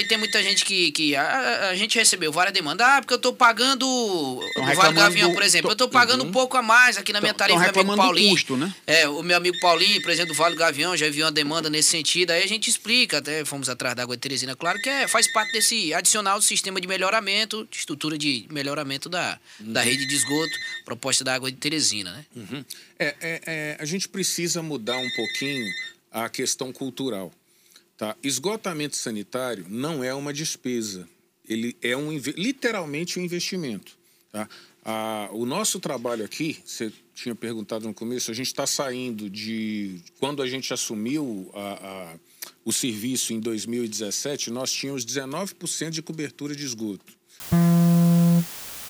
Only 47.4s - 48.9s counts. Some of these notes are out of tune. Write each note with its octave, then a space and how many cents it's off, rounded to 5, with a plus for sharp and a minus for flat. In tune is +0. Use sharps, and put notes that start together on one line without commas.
F3 -40